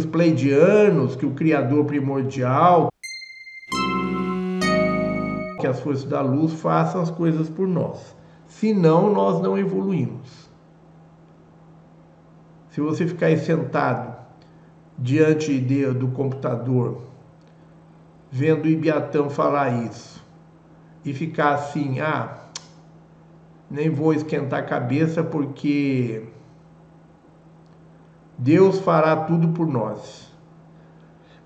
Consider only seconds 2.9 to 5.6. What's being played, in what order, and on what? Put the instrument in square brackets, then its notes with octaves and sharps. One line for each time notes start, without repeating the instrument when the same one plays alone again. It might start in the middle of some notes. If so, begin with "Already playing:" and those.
[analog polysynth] C7
[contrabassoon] C2 [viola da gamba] F#3 [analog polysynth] C6 E6
[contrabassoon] G#1 [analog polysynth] D#5 C#7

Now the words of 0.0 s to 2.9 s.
pleidianos, que o Criador primordial,